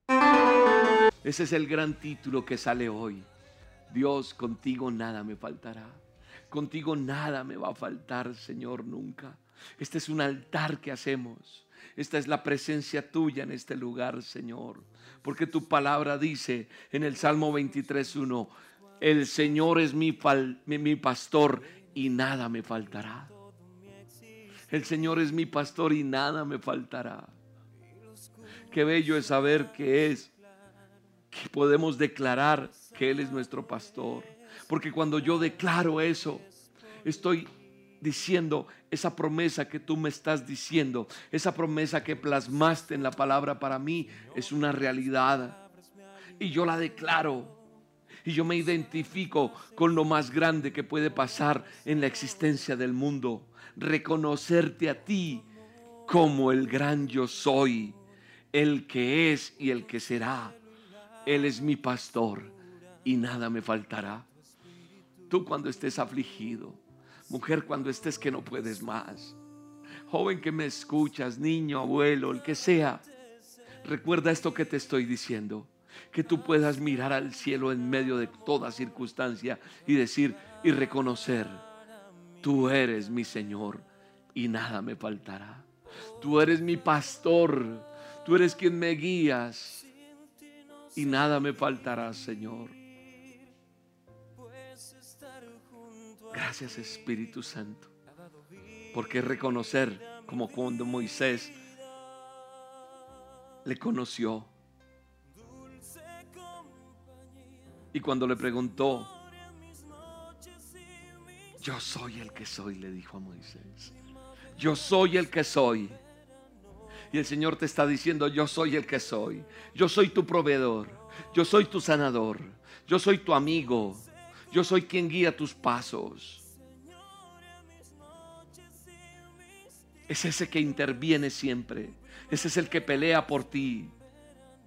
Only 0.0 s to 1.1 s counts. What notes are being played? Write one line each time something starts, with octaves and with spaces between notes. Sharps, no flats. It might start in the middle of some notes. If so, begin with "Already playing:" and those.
C4
D4
B3
B3
A3
A3